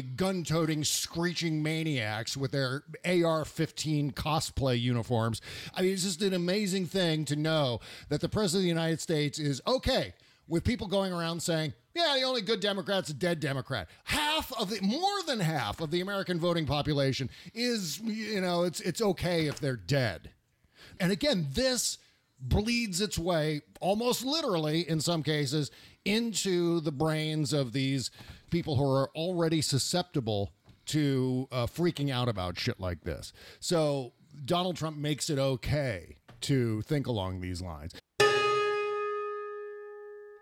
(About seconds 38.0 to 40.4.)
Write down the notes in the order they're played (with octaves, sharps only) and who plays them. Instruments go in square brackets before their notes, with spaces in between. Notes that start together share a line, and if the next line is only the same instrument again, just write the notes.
[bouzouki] G#4 [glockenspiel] A6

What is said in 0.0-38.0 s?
gun-toting, screeching maniacs with their AR-15 cosplay uniforms. I mean, it's just an amazing thing to know that the president of the United States is okay with people going around saying, "Yeah, the only good Democrat's a dead Democrat." Half of the, more than half of the American voting population is, you know, it's it's okay if they're dead. And again, this bleeds its way almost literally in some cases into the brains of these people who are already susceptible to uh, freaking out about shit like this. So Donald Trump makes it okay to think along these lines.